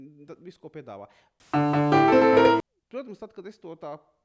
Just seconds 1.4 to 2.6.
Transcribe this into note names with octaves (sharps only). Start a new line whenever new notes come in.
D3
D3
A2 G4
C4 A4
A4
A2 A#4
A#4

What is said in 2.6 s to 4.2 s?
Protams, tad, kad es to tā